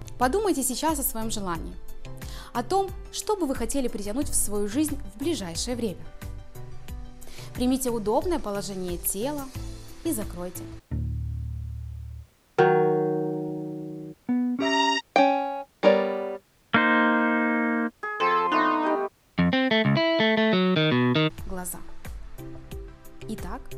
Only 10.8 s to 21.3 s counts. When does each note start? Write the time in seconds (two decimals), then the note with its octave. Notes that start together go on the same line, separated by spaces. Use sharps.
10.91 D1
12.58 D#3 F#3
14.29 B3
14.59 C#4 G4 E5 A#5
15.16 C#4 G5
15.83 G3 B3 A#4 C#5 D5
16.74 A#3 D#4 C5
18.03 G#4
18.20 F3 C4 A4 A5 C6
18.52 A3 B3 D4 D#4
18.83 G3 G4 D#5
19.39 F2
19.53 C4
19.71 A3
19.85 C#2
19.97 E4
20.20 A3
20.37 A3
20.53 F#3
20.76 D#3
20.91 B2
21.15 D#3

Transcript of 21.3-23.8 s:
глаза. Итак,